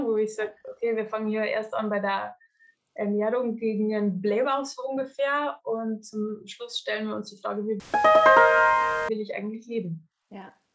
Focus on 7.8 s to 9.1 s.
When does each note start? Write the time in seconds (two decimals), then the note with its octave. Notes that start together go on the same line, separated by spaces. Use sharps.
7.94 G#5
8.04 D#5
8.15 D#5
8.26 C5
8.36 A#4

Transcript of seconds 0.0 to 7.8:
wo ich sage, okay, wir fangen hier erst an bei der Ernährung gegen den Blähbauch so ungefähr und zum Schluss stellen wir uns die Frage, wie